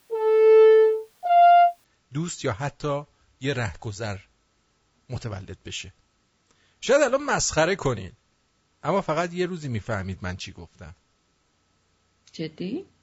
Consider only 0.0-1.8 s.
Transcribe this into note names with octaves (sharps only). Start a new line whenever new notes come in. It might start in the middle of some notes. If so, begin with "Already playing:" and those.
A4
F5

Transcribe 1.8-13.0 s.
دوست یا حتی یه رهگذر متولد بشه. شاید الان مسخره کنین. اما فقط یه روزی می‌فهمید من چی گفتم. جدی؟